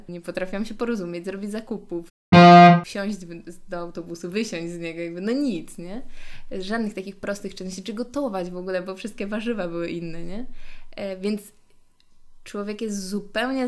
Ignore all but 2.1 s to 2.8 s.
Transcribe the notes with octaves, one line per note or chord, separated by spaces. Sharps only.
F3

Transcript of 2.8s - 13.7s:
wsiąść do autobusu, wysiąść z niego, jakby no nic, nie? Żadnych takich prostych czynności, czy gotować w ogóle, bo wszystkie warzywa były inne, nie? E, więc człowiek jest zupełnie